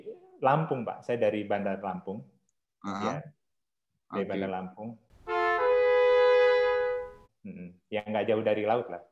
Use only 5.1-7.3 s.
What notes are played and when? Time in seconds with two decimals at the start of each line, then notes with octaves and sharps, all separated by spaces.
5.29 F4 A4
5.59 G#4 B4